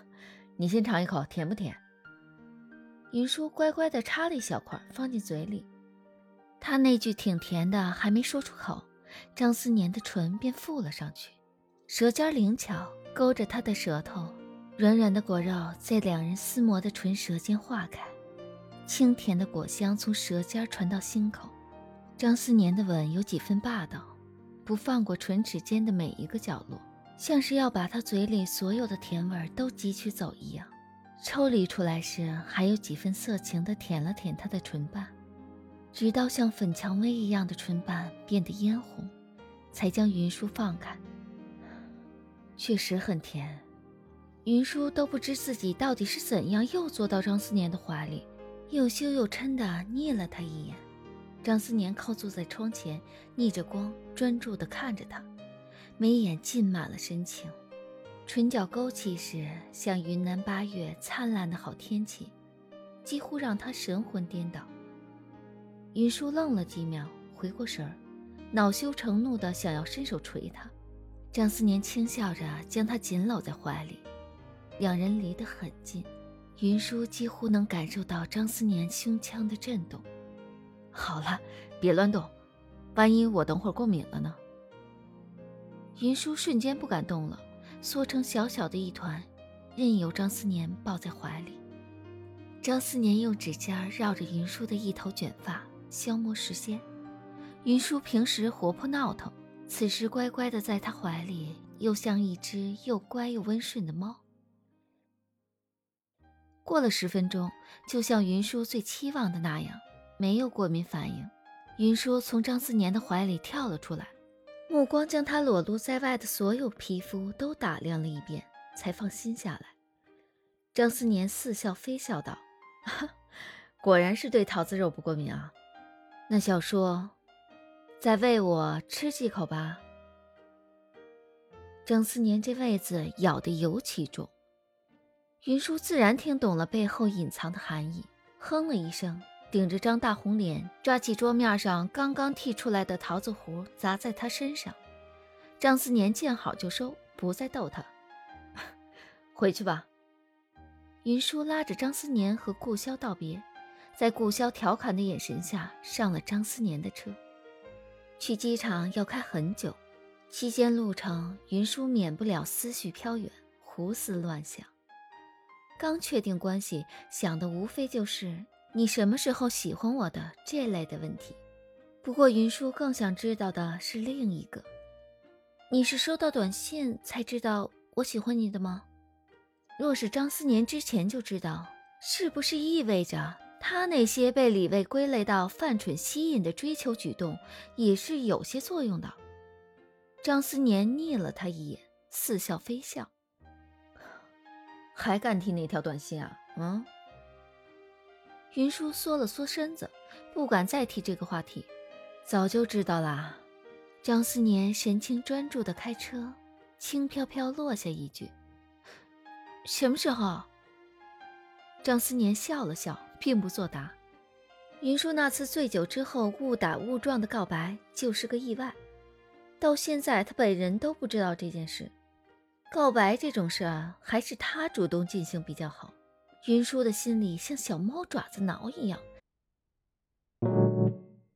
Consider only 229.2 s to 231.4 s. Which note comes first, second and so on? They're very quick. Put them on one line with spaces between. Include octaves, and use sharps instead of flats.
A#2 F#3 G#3 D3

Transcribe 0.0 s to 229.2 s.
：“你先尝一口，甜不甜？”云舒乖乖地插了一小块，放进嘴里。他那句挺甜的还没说出口，张思年的唇便附了上去，舌尖灵巧，勾着他的舌头，软软的果肉在两人撕磨的唇舌间化开。清甜的果香从舌尖传到心口，张思年的吻有几分霸道，不放过唇齿间的每一个角落，像是要把他嘴里所有的甜味都汲取走一样。抽离出来时，还有几分色情的舔了舔他的唇瓣，直到像粉蔷薇一样的唇瓣变得嫣红，才将云舒放开。确实很甜，云舒都不知自己到底是怎样又坐到张思年的怀里。又羞又嗔地睨了他一眼，张思年靠坐在窗前，逆着光专注地看着他，眉眼浸满了深情，唇角勾起时像云南八月灿烂的好天气，几乎让他神魂颠倒。云舒愣了几秒，回过神儿，恼羞成怒地想要伸手捶他，张思年轻笑着将她紧搂在怀里，两人离得很近。云舒几乎能感受到张思年胸腔的震动。好了，别乱动，万一我等会儿过敏了呢？云舒瞬间不敢动了，缩成小小的一团，任由张思年抱在怀里。张思年用指尖绕着云舒的一头卷发，消磨时间。云舒平时活泼闹腾，此时乖乖的在他怀里，又像一只又乖又温顺的猫。过了十分钟，就像云舒最期望的那样，没有过敏反应。云舒从张思年的怀里跳了出来，目光将他裸露在外的所有皮肤都打量了一遍，才放心下来。张思年似笑非笑道：“果然是对桃子肉不过敏啊，那小叔，再喂我吃几口吧。”张思年这位子咬得尤其重。云舒自然听懂了背后隐藏的含义，哼了一声，顶着张大红脸，抓起桌面上刚刚剔出来的桃子核砸在他身上。张思年见好就收，不再逗他，回去吧。云舒拉着张思年和顾潇道别，在顾潇调侃的眼神下，上了张思年的车。去机场要开很久，期间路程，云舒免不了思绪飘远，胡思乱想。刚确定关系，想的无非就是你什么时候喜欢我的这类的问题。不过云舒更想知道的是另一个：你是收到短信才知道我喜欢你的吗？若是张思年之前就知道，是不是意味着他那些被李卫归类到犯蠢吸引的追求举动也是有些作用的？张思年睨了他一眼，似笑非笑。还敢提那条短信啊？嗯？云舒缩了缩身子，不敢再提这个话题。早就知道啦。张思年神情专注的开车，轻飘飘落下一句：“什么时候？”张思年笑了笑，并不作答。云舒那次醉酒之后误打误撞的告白就是个意外，到现在他本人都不知道这件事。告白这种事，还是他主动进行比较好。云舒的心里像小猫爪子挠一样，